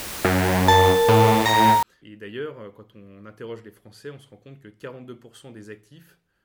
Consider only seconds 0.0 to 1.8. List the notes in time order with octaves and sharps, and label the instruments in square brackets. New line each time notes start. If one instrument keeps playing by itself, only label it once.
[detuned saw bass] F#2
[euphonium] A#4 [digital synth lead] A5
[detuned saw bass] A2
[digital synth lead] A#5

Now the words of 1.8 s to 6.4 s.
Et d'ailleurs, quand on interroge les Français, on se rend compte que 42% des actifs